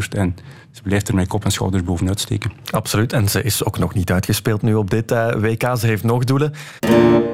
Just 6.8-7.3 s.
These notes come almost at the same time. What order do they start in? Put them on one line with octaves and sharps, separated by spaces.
E2 A#2 D3